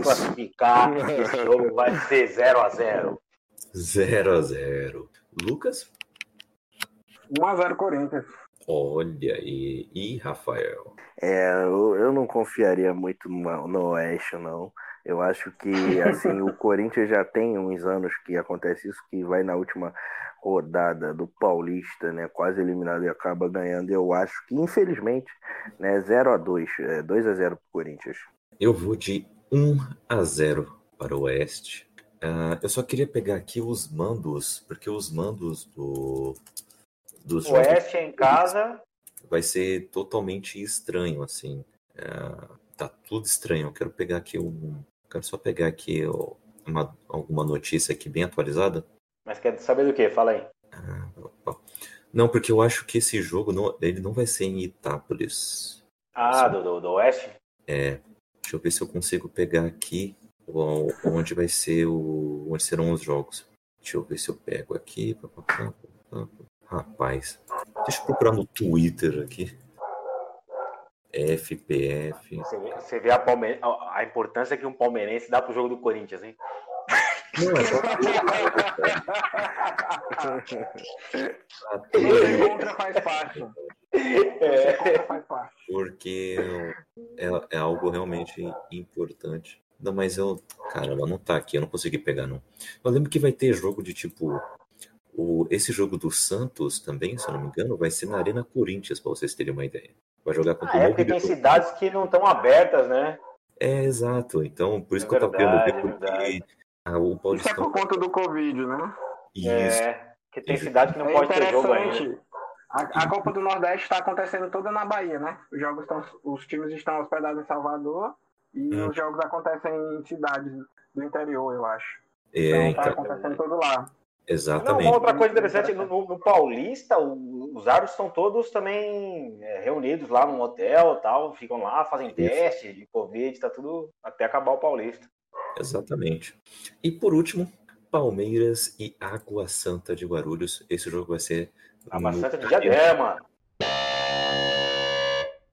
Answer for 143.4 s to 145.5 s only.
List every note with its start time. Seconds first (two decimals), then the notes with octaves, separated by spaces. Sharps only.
143.61 C#5 D#5